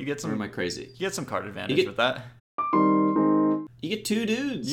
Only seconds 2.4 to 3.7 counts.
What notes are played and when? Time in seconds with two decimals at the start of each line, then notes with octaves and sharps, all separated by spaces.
2.58 D6
2.73 D#3 G3 C4 D#4 C6
3.16 D#3 G#3 C4 D#4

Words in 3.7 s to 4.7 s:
You get two dudes.